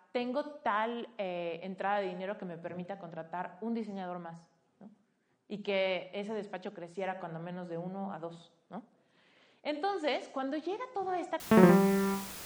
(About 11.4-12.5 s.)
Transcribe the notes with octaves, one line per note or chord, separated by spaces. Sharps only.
A3
F#3
F3
G3